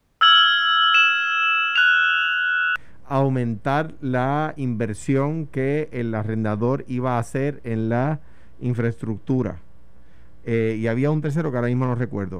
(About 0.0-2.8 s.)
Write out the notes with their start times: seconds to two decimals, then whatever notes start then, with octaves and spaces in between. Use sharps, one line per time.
0.21 E6 F6 G#6 F#7
0.94 E7
1.76 F6 F#6 F7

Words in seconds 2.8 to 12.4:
Aumentar la inversión que el arrendador iba a hacer en la infraestructura. Eh, y había un tercero que ahora mismo no recuerdo.